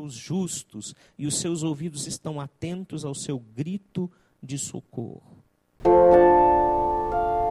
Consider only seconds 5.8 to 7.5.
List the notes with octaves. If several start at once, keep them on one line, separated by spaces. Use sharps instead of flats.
F3 A3 C6
D4 F#5 A5
F5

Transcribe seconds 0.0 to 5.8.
os justos, e os seus ouvidos estão atentos ao seu grito de socorro.